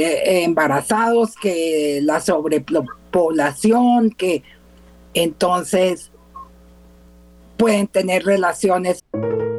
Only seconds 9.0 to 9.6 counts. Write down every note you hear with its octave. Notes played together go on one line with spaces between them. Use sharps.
A2 C#5
A#4
A4
A#4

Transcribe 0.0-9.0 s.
eh, embarazados, que la sobrepoblación, que entonces pueden tener relaciones